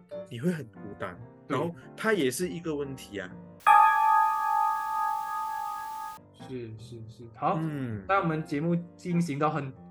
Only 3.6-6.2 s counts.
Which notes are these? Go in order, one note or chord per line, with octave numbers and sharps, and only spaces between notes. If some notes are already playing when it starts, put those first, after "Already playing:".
G#5 A5 D6 D#6 G#6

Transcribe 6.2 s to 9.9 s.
是是是，好，嗯，那我们节目进行到很，